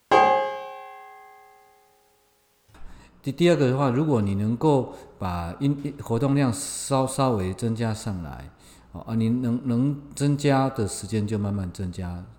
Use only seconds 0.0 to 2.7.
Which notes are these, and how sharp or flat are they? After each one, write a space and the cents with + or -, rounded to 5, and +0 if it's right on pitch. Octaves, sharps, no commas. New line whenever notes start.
G#4 +0 C5 +40 G5 -30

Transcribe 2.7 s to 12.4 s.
第第二个的话，如果你能够把运活动量稍稍微增加上来，啊，你能能增加的时间就慢慢增加